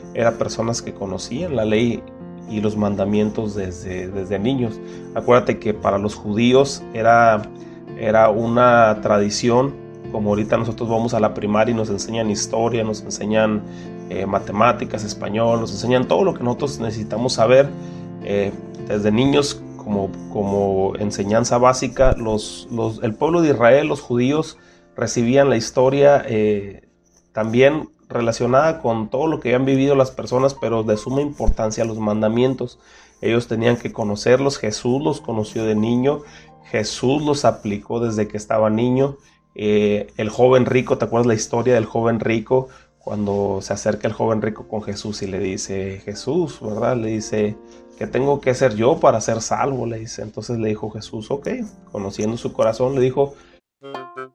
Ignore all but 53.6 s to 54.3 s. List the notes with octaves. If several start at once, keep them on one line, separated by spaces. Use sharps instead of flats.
C#3
C3 F4
C3